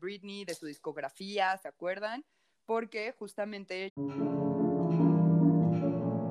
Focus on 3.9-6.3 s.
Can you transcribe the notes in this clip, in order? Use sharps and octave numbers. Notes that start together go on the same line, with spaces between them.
C#3
F3 A3 D4 F4
C#3
F3 A3 D4 F4
E3
G3 A#3 D4 F4
E3
G3 A#3 D4 F4
A#2
F3 A3 C#4
A#2